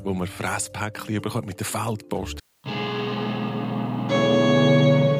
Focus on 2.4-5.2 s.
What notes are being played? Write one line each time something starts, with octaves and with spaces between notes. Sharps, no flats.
B1 G#3
E2 D3 C#5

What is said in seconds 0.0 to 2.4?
Wo man Fresspäckchen bekommt mit der Feldpost.